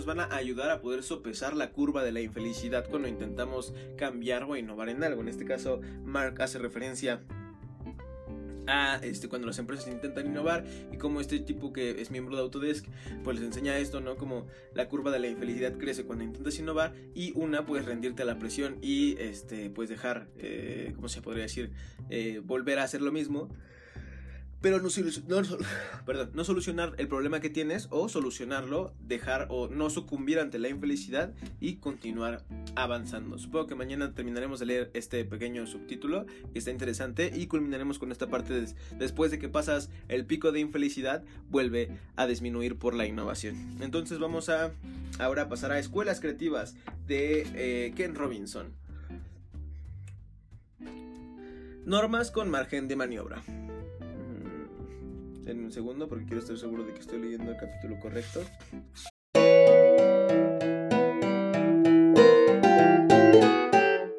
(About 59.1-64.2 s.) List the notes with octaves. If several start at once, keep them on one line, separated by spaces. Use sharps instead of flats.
E3 B4 C#5
B3
G3
E3
E3
B3
G3
E3
E3
B3 A#4 C5
G3
F4 G4
E3
A2 F4 G4
A4
B3 F#4 G#4
F#3 G4 A4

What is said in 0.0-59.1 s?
van a ayudar a poder sopesar la curva de la infelicidad cuando intentamos cambiar o innovar en algo. En este caso, Mark hace referencia este, cuando las empresas intentan innovar y como este tipo que es miembro de Autodesk pues les enseña esto, ¿no? Como la curva de la infelicidad crece cuando intentas innovar y una pues rendirte a la presión y este pues dejar, eh, ¿cómo se podría decir? Eh, volver a hacer lo mismo pero no, solucionar el problema que tienes o solucionarlo, dejar o no sucumbir ante la infelicidad y continuar avanzando. Supongo que mañana terminaremos de leer este pequeño subtítulo que está interesante y culminaremos con esta parte después de que pasas el pico de infelicidad vuelve a disminuir por la innovación. Entonces vamos a ahora pasar a escuelas creativas de eh, Ken Robinson. Normas con margen de maniobra en un segundo porque quiero estar seguro de que estoy leyendo el capítulo correcto.